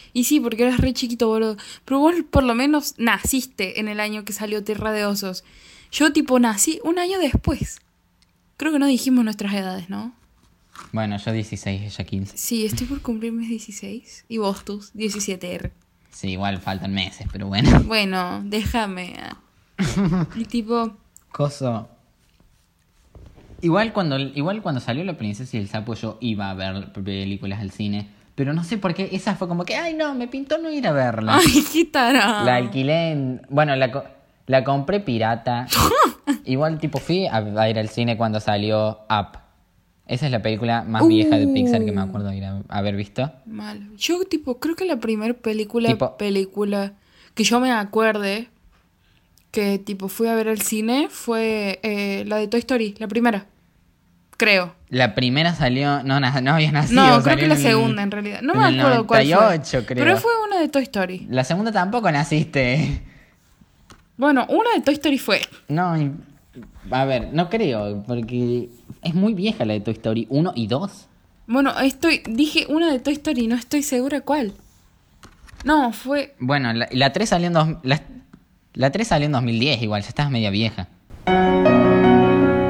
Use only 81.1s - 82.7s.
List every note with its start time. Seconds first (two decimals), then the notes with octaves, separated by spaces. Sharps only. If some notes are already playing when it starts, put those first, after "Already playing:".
81.27 F#3 F#5
81.47 C#4
81.65 B2 D#5
81.84 F#3
82.03 B2 F#5
82.23 C#4
82.42 C#4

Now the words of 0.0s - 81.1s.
Y sí, porque eras re chiquito, boludo. Pero vos por lo menos naciste en el año que salió Tierra de Osos. Yo tipo nací un año después. Creo que no dijimos nuestras edades, ¿no? Bueno, yo 16, ella 15. Sí, estoy por cumplir mis 16. Y vos tus 17R. Sí, igual faltan meses, pero bueno. Bueno, déjame. ah. Y tipo... Coso. Igual cuando, igual cuando salió La Princesa y el Sapo yo iba a ver películas al cine. Pero no sé por qué esa fue como que, ay no, me pintó no ir a verla. Ay, qué tarado. La alquilé en... Bueno, la, la compré pirata. igual tipo fui a, a ir al cine cuando salió Up. Esa es la película más vieja de Pixar que me acuerdo de ir a- haber visto. Mal. Yo tipo, creo que la primera película, Tipo- película que yo me acuerde que tipo fui a ver al cine fue eh, la de Toy Story, la primera. Creo. La primera salió... No, no había nacido. No, creo que la en segunda en realidad. No en me acuerdo cuál 98, fue. creo. Pero fue una de Toy Story. La segunda tampoco naciste. Bueno, una de Toy Story fue. No, a ver, no creo, porque es muy vieja la de Toy Story 1 y 2. Bueno, estoy dije una de Toy Story, no estoy segura cuál. No, fue Bueno, la, la 3 salió en dos, la, la 3 salió en 2010 igual, ya estabas media vieja.